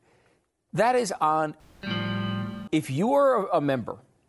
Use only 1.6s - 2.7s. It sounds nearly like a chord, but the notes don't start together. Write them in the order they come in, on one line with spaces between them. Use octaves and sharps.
G3 A2 F3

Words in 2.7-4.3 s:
If you are a member